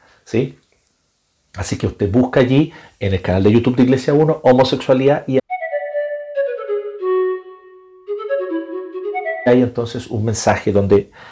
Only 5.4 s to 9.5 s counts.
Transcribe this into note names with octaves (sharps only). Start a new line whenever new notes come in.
F#5
E5
D5
D5
C#5
B4
A4
G#4
F#4
G#4
A4
C#5
F#4
E4
F#4
F#4
G#4
F#5
E5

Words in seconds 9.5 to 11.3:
hay entonces un mensaje donde